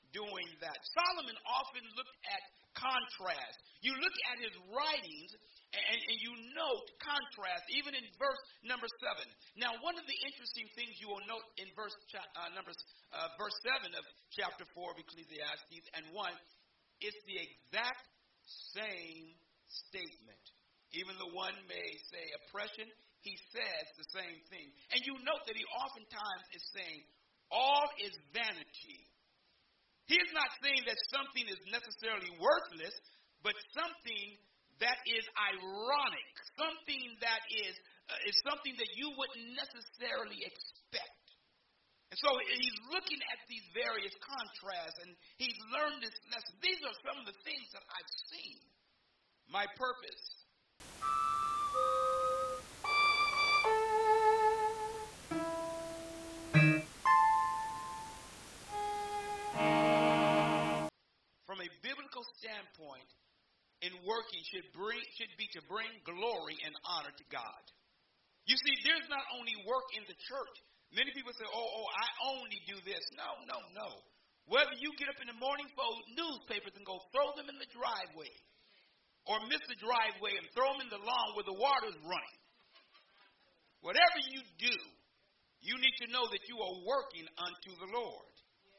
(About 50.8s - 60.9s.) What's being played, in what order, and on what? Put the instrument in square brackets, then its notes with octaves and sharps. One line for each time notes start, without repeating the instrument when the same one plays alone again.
[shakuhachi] D6 [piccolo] E6
[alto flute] C5 [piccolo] D#6
[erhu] D6
D6
A4
[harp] E4
D#3 D#5 G#6 B6 D7 E7
[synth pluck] A5 C6
[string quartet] G#4
D#3 G#3 A#3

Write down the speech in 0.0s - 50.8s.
doing that. Solomon often looked at contrast. You look at his writings and, and, you note contrast, even in verse number seven. Now, one of the interesting things you will note in verse uh, numbers, uh, verse seven of chapter four of Ecclesiastes and one, it's the exact same statement. Even the one may say oppression, he says the same thing. And you note that he oftentimes is saying, all is vanity. He is not saying that something is necessarily worthless, but something that is ironic, something that is, uh, is something that you wouldn't necessarily expect. And so he's looking at these various contrasts and he's learned this lesson. These are some of the things that I've seen. My purpose,